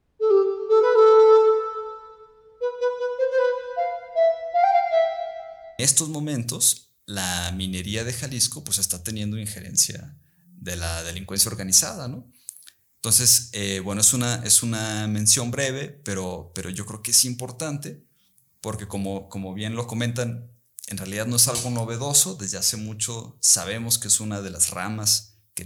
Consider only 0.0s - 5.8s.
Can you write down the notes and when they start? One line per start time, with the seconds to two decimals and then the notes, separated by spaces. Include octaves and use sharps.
0.20 A4
0.30 G4
0.69 A4
0.82 B4
0.95 A4
2.61 B4
2.80 B4
2.99 B4
3.18 C5
3.30 C5
3.38 B4
3.76 F5
4.15 E5
4.54 F5
4.63 G5
4.73 F5
4.91 E5